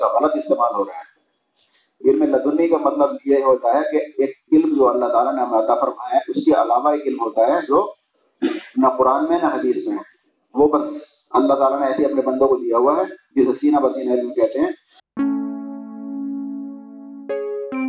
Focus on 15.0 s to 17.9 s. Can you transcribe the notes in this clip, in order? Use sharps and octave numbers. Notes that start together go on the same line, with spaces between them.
A3 C#4
G#4 C#5
C4 D7